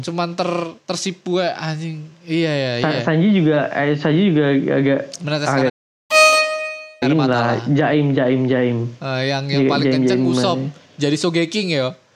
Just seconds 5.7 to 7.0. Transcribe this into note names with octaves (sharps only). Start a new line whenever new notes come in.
D#5